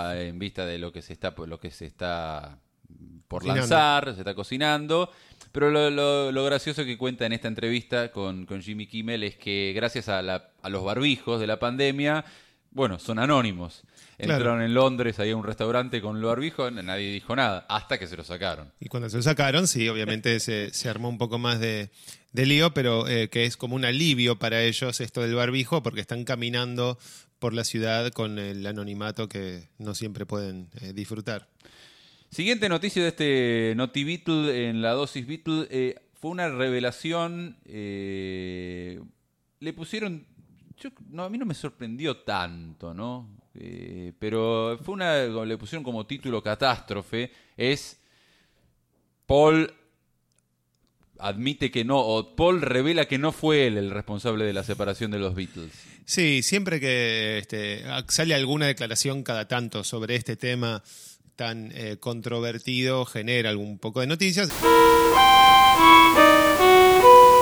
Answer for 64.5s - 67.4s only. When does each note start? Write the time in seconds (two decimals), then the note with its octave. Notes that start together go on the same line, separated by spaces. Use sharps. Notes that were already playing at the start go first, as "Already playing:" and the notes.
64.62 E4 A#4
65.13 G5 C6
65.77 E4 C#6
66.15 D#4 D5
66.57 F#4
67.01 B4 B5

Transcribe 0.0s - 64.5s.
en vista de lo que se está, lo que se está por lanzar, se está cocinando. Pero lo, lo, gracioso que cuenta en esta entrevista con, con Jimmy Kimmel es que gracias a, la, a, los barbijos de la pandemia, bueno, son anónimos. Entraron en Londres, ahí a un restaurante con los barbijos, nadie dijo nada, hasta que se lo sacaron. Y cuando se lo sacaron, sí, obviamente se, se, armó un poco más de, de lío, pero eh, que es como un alivio para ellos esto del barbijo, porque están caminando por la ciudad con el anonimato que no siempre pueden eh, disfrutar. Siguiente noticia de este Noti Beatle en la dosis Beatle eh, fue una revelación. Le pusieron. no, a mí no me sorprendió tanto, ¿no? Eh, pero fue una. Le pusieron como título catástrofe. Es. Paul admite que no, o Paul revela que no fue él el responsable de la separación de los Beatles. Sí, siempre que este, sale alguna declaración cada tanto sobre este tema, tan eh, controvertido genera algún poco de noticias.